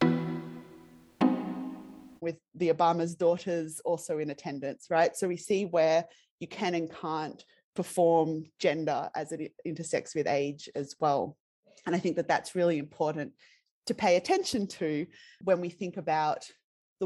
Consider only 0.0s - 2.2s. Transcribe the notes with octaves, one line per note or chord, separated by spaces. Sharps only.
E3 B3 E4 F#4 B4
F#3 G#3 B3 C4 D#4